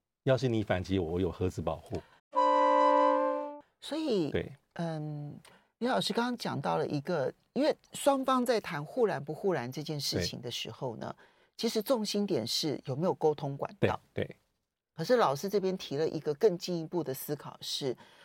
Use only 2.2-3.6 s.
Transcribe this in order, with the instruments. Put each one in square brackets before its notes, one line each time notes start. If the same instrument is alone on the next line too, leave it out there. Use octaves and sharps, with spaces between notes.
[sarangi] D4 [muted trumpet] C5 [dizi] B5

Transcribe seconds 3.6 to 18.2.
所以，对，嗯，李老师刚刚讲到了一个，因为双方在谈护栏不护栏这件事情的时候呢，其实重心点是有没有沟通管道。对，对。可是老师这边提了一个更进一步的思考是。